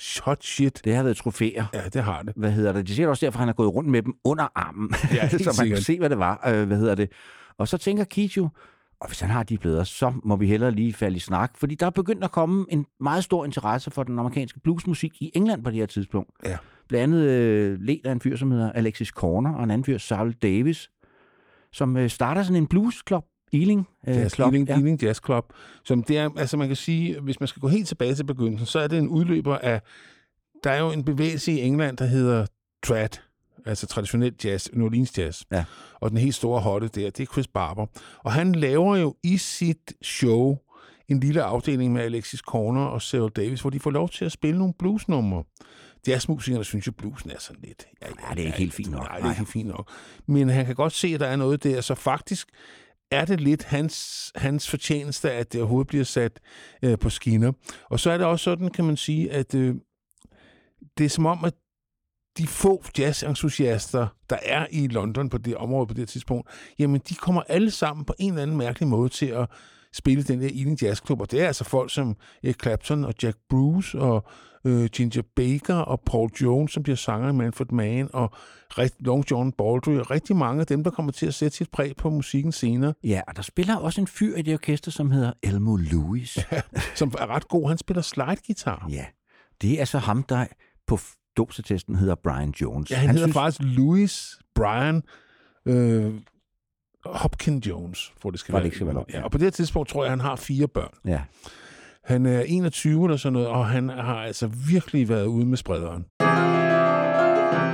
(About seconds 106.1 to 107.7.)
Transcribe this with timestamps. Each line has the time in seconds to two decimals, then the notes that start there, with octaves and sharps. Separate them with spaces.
106.20 C3 E3 G#4
106.36 F4
106.54 E4
106.70 E4
106.86 D4
107.02 E4
107.14 E4
107.19 F4
107.35 G#4
107.52 C3 E3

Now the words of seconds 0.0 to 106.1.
hot shit. Det har været trofæer. Ja, det har det. Hvad hedder det? De siger også derfor, han har gået rundt med dem under armen, Ja, så man kan se, hvad det var. Øh, hvad hedder det? Og så tænker jo, og hvis han har de plader, så må vi hellere lige falde i snak. Fordi der er begyndt at komme en meget stor interesse for den amerikanske bluesmusik i England på det her tidspunkt. Ja. Blandt andet øh, ledt af en fyr, som hedder Alexis Corner, og en anden fyr, Saul Davis, som øh, starter sådan en bluesklub, Ealing øh, Jazz, Club. Ealing, ja. Ealing Jazz Club, som det er, altså man kan sige, hvis man skal gå helt tilbage til begyndelsen, så er det en udløber af, der er jo en bevægelse i England, der hedder trad, altså traditionel jazz, New Orleans jazz. Ja. Og den helt store hotte der, det er Chris Barber. Og han laver jo i sit show en lille afdeling med Alexis Corner og Cyril Davis, hvor de får lov til at spille nogle bluesnumre. Jazzmusikerne synes jo, bluesen er sådan lidt... Ja, det er ikke helt fint nok. Nej, det er ikke helt fint nok. Men han kan godt se, at der er noget der, så faktisk er det lidt hans, hans fortjeneste, at det overhovedet bliver sat øh, på skinner. Og så er det også sådan, kan man sige, at øh, det er som om, at de få jazzentusiaster, der er i London på det område på det tidspunkt, jamen de kommer alle sammen på en eller anden mærkelig måde til at spille den der Ealing Jazz Club, og det er altså folk som Eric Clapton og Jack Bruce og øh, Ginger Baker og Paul Jones, som bliver sanger i Manfred Mann, og Long John Baldry, og rigtig mange af dem, der kommer til at sætte sit præg på musikken senere, Ja, og der spiller også en fyr i det orkester, som hedder Elmo Lewis. som er ret god. Han spiller slide-guitar. Ja, det er så ham, der på dåbsatesten hedder Brian Jones. Ja, han, han hedder faktisk Louis Brian øh, Hopkin Jones, for det skal For være. det skal være ja. Og på det her tidspunkt tror jeg, han har fire børn. Ja, Han er 21 eller sådan noget, og han har altså virkelig været ude med sprederen.